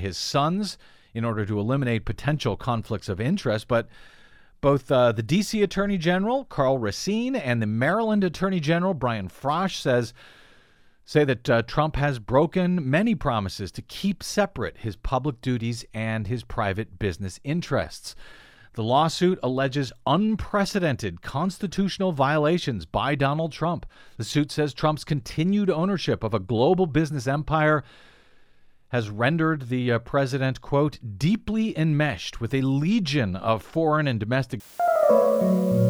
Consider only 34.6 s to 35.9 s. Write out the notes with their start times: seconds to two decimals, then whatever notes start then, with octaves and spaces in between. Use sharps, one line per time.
34.80 F5
34.88 E5
34.96 D#5
35.03 D5
35.09 A3 B4 C#5
35.41 F#3
35.71 A#2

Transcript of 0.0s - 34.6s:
his sons in order to eliminate potential conflicts of interest, but both uh, the D.C. Attorney General Karl Racine and the Maryland Attorney General Brian Frosh says say that uh, Trump has broken many promises to keep separate his public duties and his private business interests. The lawsuit alleges unprecedented constitutional violations by Donald Trump. The suit says Trump's continued ownership of a global business empire has rendered the uh, president, quote, deeply enmeshed with a legion of foreign and domestic